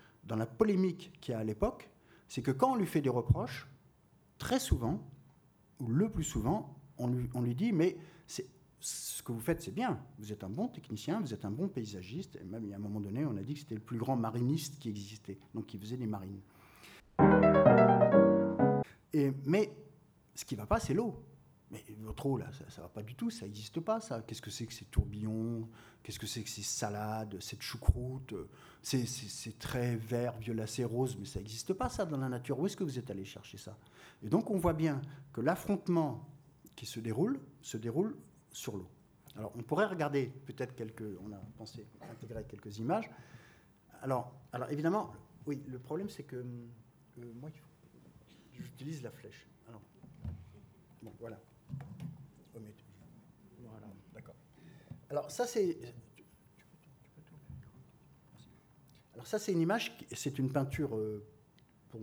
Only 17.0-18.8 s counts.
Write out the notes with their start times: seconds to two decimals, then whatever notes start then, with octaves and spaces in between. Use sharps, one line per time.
17.19 D#2 D#3 G3
17.31 B4
17.43 E5
17.54 C#5
17.66 B2 G3 A#3 D#5
17.78 E5
17.88 G5
18.01 D#5
18.12 G2 E3 A#3 C#4 C#5
18.59 C#3 G#3 B3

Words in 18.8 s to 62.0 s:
Mais ce qui ne va pas, c'est l'eau. Mais votre eau, là, ça ne va pas du tout, ça n'existe pas, ça. Qu'est-ce que c'est que ces tourbillons? Qu'est-ce que c'est que ces salades, cette choucroute? C'est très vert, violacé, rose, mais ça n'existe pas, ça, dans la nature. Où est-ce que vous êtes allé chercher ça? Et donc, on voit bien que l'affrontement qui se déroule, se déroule sur l'eau. Alors, on pourrait regarder peut-être quelques... On a pensé intégrer quelques images. Alors, alors évidemment, oui, le problème, c'est que euh, moi, j'utilise la flèche. Alors, bon, voilà. Voilà, d'accord. Alors ça c'est. Alors ça c'est une image, c'est une peinture euh,